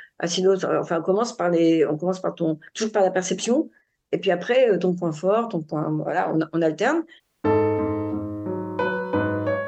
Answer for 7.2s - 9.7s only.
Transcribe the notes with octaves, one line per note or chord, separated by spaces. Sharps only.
G#2 A4
G#2
G#2
F#3
F#3 B4
G#2 B4
C#5